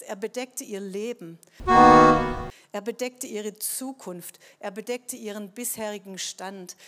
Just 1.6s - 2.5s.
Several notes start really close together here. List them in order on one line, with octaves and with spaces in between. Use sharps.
F#4 A#3 D#3 B3